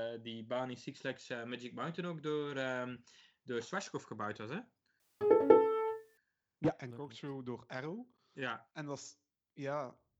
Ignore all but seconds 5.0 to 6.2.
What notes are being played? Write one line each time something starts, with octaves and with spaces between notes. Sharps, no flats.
G#4
A4
C#4
A4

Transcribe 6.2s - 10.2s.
Ja, en Corkscrew door Arrow. Ja. En dat is, ja,